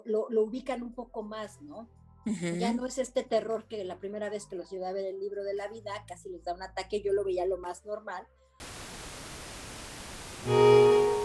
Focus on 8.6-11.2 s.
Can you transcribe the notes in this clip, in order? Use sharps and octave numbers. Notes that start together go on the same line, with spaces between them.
B2 G#4 A#4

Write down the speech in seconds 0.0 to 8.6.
lo, lo ubican un poco más, ¿no? Ya no es este terror que la primera vez que los llevé a ver el libro de la vida, casi les da un ataque, yo lo veía lo más normal.